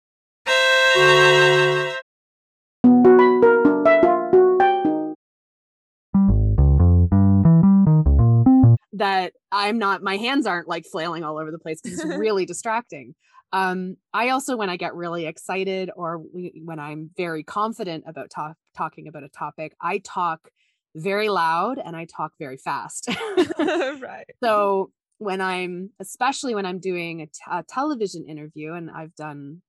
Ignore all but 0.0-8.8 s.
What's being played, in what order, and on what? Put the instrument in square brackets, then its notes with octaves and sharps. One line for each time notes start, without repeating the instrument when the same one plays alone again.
[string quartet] C5 E5 A#5
[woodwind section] D3 F#4
[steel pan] B3
F#4
B5
A#4
D4
E5
F4
F#4
G5
D#4
[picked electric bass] G3
G#1
C#2
F2
G2
E3
G3
D#3
C#2
A#2
C4
A#2